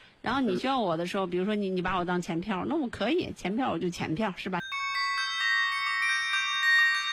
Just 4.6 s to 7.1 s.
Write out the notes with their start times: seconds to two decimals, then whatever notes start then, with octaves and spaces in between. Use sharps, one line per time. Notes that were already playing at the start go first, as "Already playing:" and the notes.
Already playing: G6
4.72 C#6 C#7
4.95 C#6 B6
5.17 E6 G6
5.40 D6 A#6
5.64 G6
5.72 C#7
5.87 D6
6.02 D7
6.09 G6
6.33 D6 G6
6.56 G6
6.63 A#6
6.79 D6
6.95 G6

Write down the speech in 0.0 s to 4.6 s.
然后你需要我的时候，比如说你你把我当钱票，那我可以钱票我就钱票，是吧？